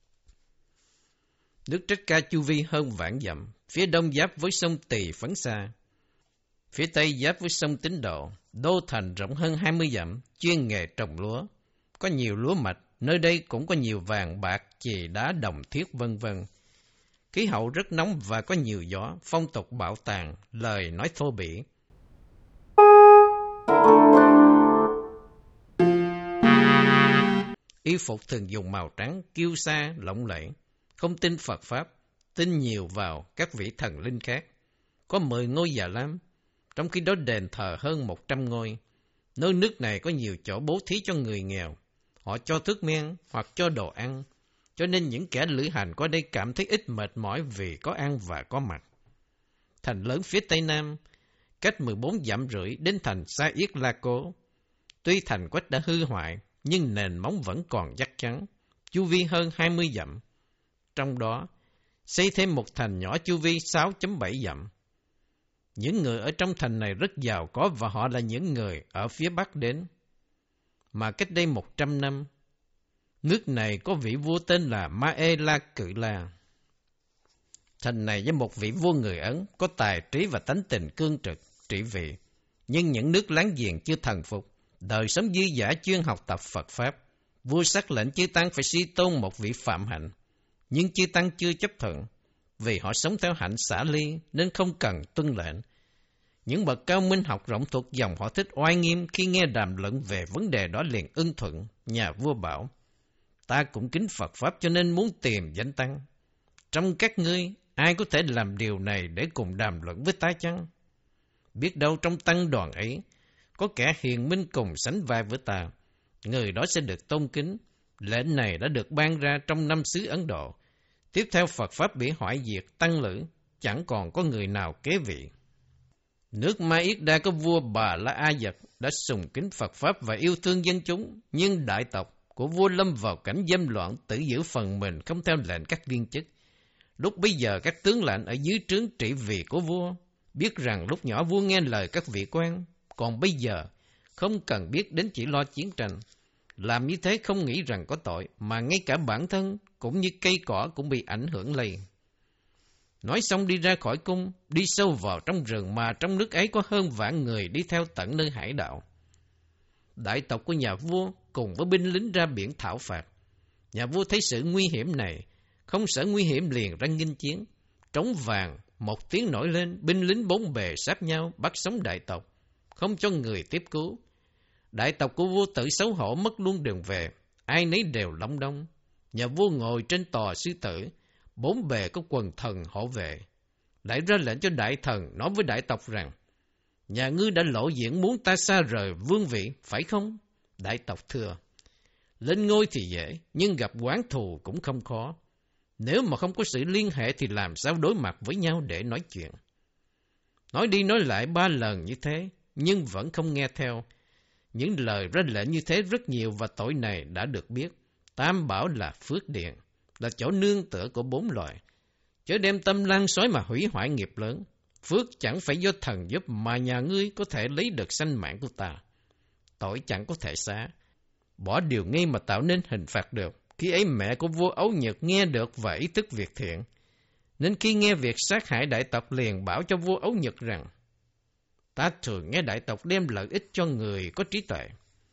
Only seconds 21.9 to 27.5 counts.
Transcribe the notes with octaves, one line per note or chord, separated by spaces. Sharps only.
G#4
D3 E4 A#4
A3 A4
D4 G4 C5
F3
C#3 G3 A#3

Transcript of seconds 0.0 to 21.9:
Nước Trách Ca Chu Vi hơn vạn dặm, phía đông giáp với sông Tỳ Phấn Sa, phía tây giáp với sông Tín Độ, đô thành rộng hơn 20 dặm, chuyên nghề trồng lúa. Có nhiều lúa mạch, nơi đây cũng có nhiều vàng, bạc, chì, đá, đồng, thiết, vân vân. Khí hậu rất nóng và có nhiều gió, phong tục bạo tàn, lời nói thô bỉ.